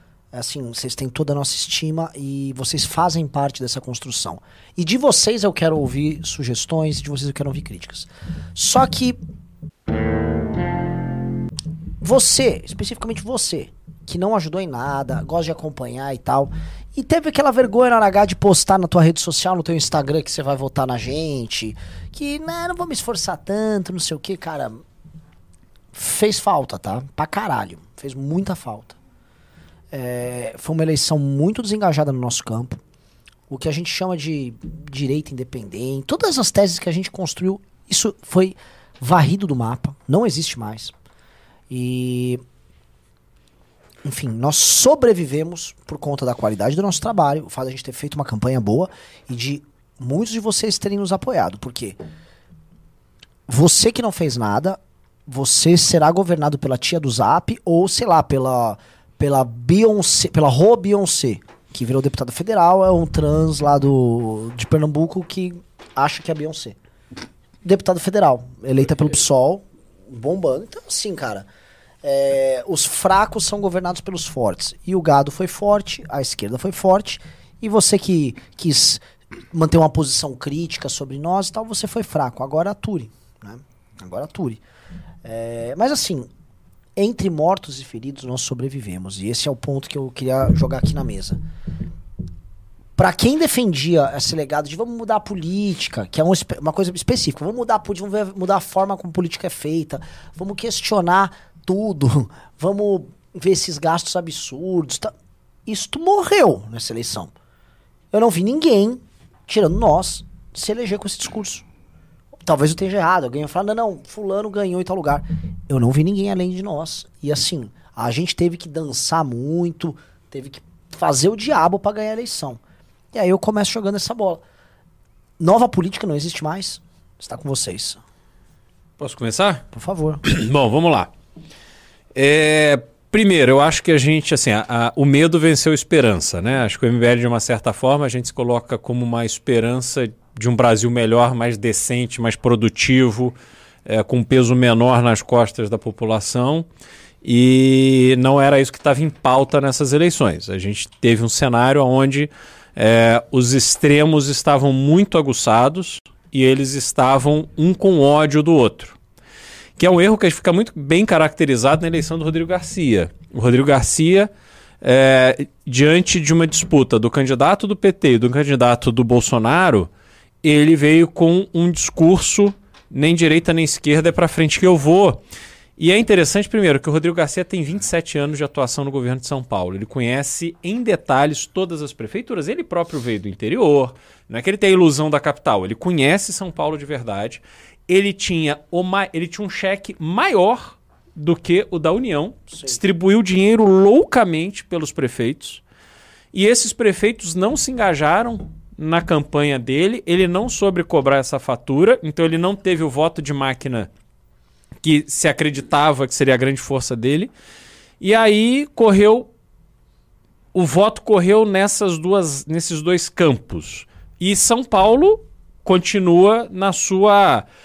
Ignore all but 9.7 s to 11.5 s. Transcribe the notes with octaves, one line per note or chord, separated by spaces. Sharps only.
D#2 A2
F1 F3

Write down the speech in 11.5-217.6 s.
você, especificamente você, que não ajudou em nada, gosta de acompanhar e tal, e teve aquela vergonha na hora H de postar na tua rede social, no teu Instagram, que você vai votar na gente, que, né, não vou me esforçar tanto, não sei o que, cara, fez falta, tá? Pra caralho. Fez muita falta. É, foi uma eleição muito desengajada no nosso campo. O que a gente chama de direito independente, todas as teses que a gente construiu, isso foi varrido do mapa, não existe mais. E. Enfim, nós sobrevivemos por conta da qualidade do nosso trabalho, o fato de a gente ter feito uma campanha boa e de muitos de vocês terem nos apoiado. Porque você que não fez nada, você será governado pela tia do Zap ou, sei lá, pela pela Beyoncé, pela Ro Beyoncé, que virou deputada federal, é um trans lá do de Pernambuco que acha que é Beyoncé. Deputado federal, eleita pelo PSOL, bombando. Então, assim, cara, é, os fracos são governados pelos fortes. E o gado foi forte, a esquerda foi forte, e você que quis manter uma posição crítica sobre nós e tal, você foi fraco. Agora ature, né? Agora ature. É, mas assim, entre mortos e feridos nós sobrevivemos. E esse é o ponto que eu queria jogar aqui na mesa. Para quem defendia esse legado de vamos mudar a política, que é um, uma coisa específica, vamos mudar a política, vamos mudar a forma como a política é feita, vamos questionar tudo, vamos ver esses gastos absurdos. Tá. Isso morreu nessa eleição. Eu não vi ninguém, tirando nós, se eleger com esse discurso. Talvez eu esteja errado. Alguém vai falar, não, não, fulano ganhou em tal lugar. Eu não vi ninguém além de nós. E assim, a gente teve que dançar muito, teve que fazer o diabo para ganhar a eleição. E aí eu começo jogando essa bola. Nova política não existe mais. Está com vocês. Posso começar? Por favor. Bom, vamos lá. É, primeiro, eu acho que a gente, assim, a, a, o medo venceu a esperança, né? Acho que o MBL, de uma certa forma, a gente se coloca como uma esperança de um Brasil melhor, mais decente, mais produtivo, é, com peso menor nas costas da população. E não era isso que estava em pauta nessas eleições. A gente teve um cenário onde é, os extremos estavam muito aguçados e eles estavam um com ódio do outro. Que é um erro que fica muito bem caracterizado na eleição do Rodrigo Garcia. O Rodrigo Garcia, é, diante de uma disputa do candidato do PT e do candidato do Bolsonaro, ele veio com um discurso nem direita nem esquerda é para frente que eu vou. E é interessante, primeiro, que o Rodrigo Garcia tem 27 anos de atuação no governo de São Paulo. Ele conhece em detalhes todas as prefeituras. Ele próprio veio do interior. Não é que ele tem a ilusão da capital. Ele conhece São Paulo de verdade. Ele tinha, ele tinha um cheque maior do que o da União. Sim. Distribuiu dinheiro loucamente pelos prefeitos. E esses prefeitos não se engajaram na campanha dele, ele não soube cobrar essa fatura, então ele não teve o voto de máquina que se acreditava que seria a grande força dele. E aí correu o voto correu nessas duas nesses dois campos. E São Paulo continua na sua